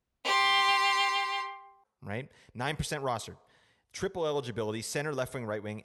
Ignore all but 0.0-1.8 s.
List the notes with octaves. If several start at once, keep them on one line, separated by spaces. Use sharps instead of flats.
G4 C6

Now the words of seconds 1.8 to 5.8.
Right, nine percent rostered, triple eligibility, center, left wing, right wing.